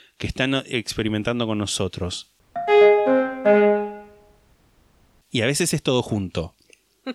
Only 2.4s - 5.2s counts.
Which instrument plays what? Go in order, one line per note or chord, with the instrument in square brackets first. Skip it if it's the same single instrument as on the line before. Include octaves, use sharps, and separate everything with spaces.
[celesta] F5
[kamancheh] G#4
[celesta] D#5
[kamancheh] C4 [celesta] C5
[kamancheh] G#3 [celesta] D#5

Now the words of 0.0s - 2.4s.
que están experimentando con nosotros.